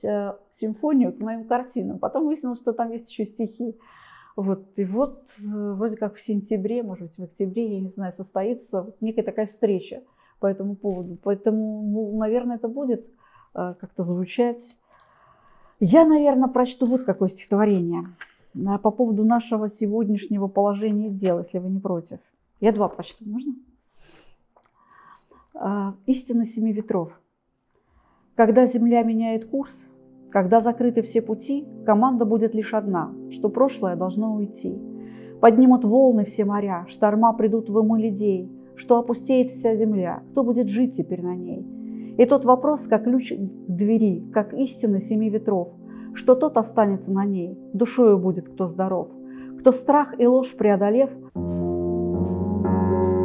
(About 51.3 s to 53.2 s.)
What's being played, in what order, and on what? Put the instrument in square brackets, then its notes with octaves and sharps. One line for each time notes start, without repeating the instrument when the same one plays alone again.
[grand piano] F2
F3
A#3
F#2
G#3
F#2
F#3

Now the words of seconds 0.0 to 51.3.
э, симфонию к моим картинам. Потом выяснилось, что там есть еще стихи. Вот. И вот э, вроде как в сентябре, может быть в октябре, я не знаю, состоится некая такая встреча по этому поводу. Поэтому, ну, наверное, это будет э, как-то звучать. Я, наверное, прочту вот какое стихотворение по поводу нашего сегодняшнего положения дел, если вы не против. Я два прочту, можно? А, истина семи ветров. Когда Земля меняет курс, когда закрыты все пути, команда будет лишь одна, что прошлое должно уйти. Поднимут волны все моря, шторма придут в умы людей, что опустеет вся земля, кто будет жить теперь на ней. И тот вопрос, как ключ к двери, как истина семи ветров, что тот останется на ней, душою будет кто здоров, кто страх и ложь преодолев,